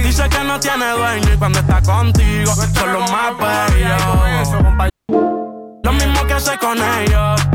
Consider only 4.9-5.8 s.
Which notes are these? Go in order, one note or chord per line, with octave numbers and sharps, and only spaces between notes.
A3 D#4 F4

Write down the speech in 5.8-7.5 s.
Lo mismo que hace con ellos.